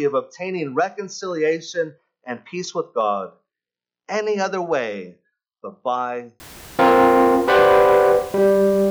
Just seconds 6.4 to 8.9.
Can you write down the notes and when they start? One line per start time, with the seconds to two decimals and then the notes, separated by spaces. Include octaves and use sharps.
6.79 C4 F4 A#4
7.48 G4 B4 C5 D5 F#5 B5
8.34 G3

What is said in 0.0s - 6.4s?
of obtaining reconciliation and peace with God any other way but by